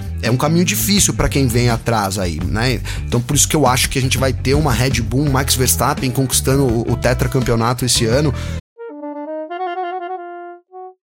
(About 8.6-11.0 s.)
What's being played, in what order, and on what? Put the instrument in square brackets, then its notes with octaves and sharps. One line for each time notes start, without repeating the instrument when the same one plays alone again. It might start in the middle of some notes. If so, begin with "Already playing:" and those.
[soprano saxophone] A#4
D4
D4
D4
D#4
F4
F#4
F4
F#4
F4
F#4
F4
F#4
F4
F#4